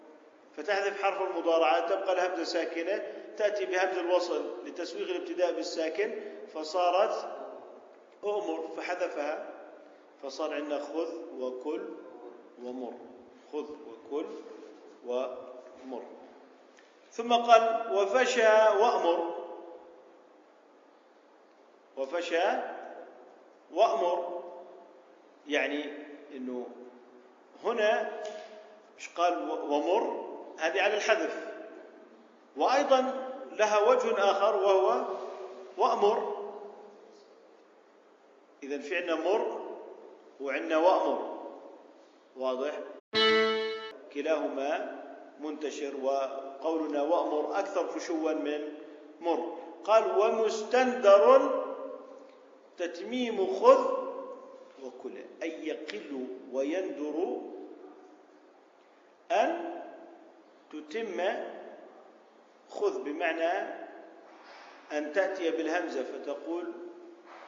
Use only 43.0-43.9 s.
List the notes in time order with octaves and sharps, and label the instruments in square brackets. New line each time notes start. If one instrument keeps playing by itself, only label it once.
[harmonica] A3 [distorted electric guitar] E4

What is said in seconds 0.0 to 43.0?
فتحذف حرف المضارعة تبقى الهمزة ساكنة تأتي بهمز الوصل لتسويغ الابتداء بالساكن فصارت أؤمر فحذفها فصار عندنا خذ وكل ومر خذ وكل ومر. ثم قال وفشى وأمر. وفشى وأمر يعني إنه هنا مش قال؟ ومر. هذه على الحذف. وأيضا لها وجه آخر وهو وأمر. اذا في عندنا مر وعندنا وأمر. واضح؟